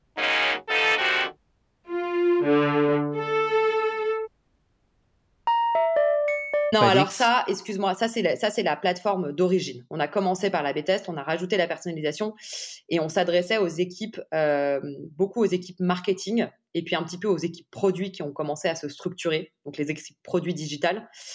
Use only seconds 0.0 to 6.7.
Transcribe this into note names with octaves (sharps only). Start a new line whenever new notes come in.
C#3 F#3 G#3 A#3 C#4 D#4
G2 F3 B3 D#4 A4
D3 D#3 F3 C4 F#4 G4
F4
D3
A4
A#5
E5
D5
C#7
D5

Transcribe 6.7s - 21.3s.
Non, alors ça, excuse-moi, ça c'est la, ça c'est la plateforme d'origine. On a commencé par la B-test, on a rajouté la personnalisation et on s'adressait aux équipes, euh, beaucoup aux équipes marketing et puis un petit peu aux équipes produits qui ont commencé à se structurer. Donc les équipes produits digitales